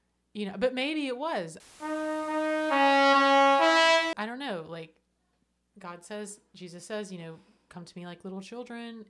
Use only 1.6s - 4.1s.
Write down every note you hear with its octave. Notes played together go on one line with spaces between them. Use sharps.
D#4
D#4
C#4
C#4
E4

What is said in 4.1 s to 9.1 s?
I don't know. Like, God says, Jesus says, you know, come to me like little children.